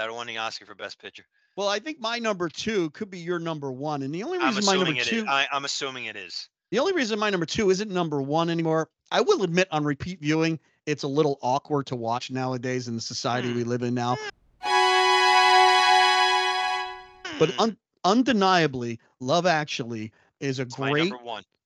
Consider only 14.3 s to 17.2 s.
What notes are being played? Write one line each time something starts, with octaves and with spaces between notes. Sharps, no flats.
F#4 G#5 B5